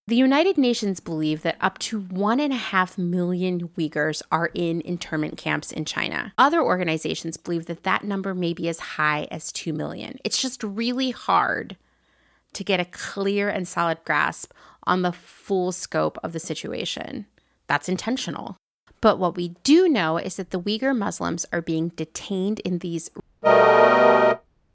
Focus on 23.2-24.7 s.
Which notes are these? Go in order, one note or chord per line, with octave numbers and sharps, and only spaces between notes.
B2 G3 A3 A#4 D#5